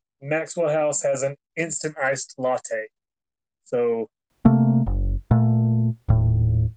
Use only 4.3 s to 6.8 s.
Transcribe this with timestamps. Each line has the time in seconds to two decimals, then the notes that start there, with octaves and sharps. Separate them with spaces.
4.45 C3 A3 A#3
4.86 F#1
5.31 A#2 A3
6.09 D#1 A2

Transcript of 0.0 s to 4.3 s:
Maxwell House has an instant iced latte. So